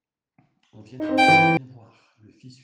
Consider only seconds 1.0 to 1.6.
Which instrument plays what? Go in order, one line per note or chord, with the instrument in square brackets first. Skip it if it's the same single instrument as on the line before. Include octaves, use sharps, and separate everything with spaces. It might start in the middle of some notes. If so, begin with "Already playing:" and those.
Already playing: [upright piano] D#4
C4
[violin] G5
[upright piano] E3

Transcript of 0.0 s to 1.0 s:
on vient